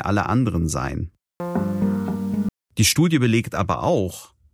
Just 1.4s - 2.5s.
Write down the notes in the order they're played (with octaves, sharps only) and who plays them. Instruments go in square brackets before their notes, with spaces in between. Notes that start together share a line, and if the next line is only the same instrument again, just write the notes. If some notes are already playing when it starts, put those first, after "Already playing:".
Already playing: [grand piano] F3
G2
[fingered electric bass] G3 [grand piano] A#3
[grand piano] G2
[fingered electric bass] G#3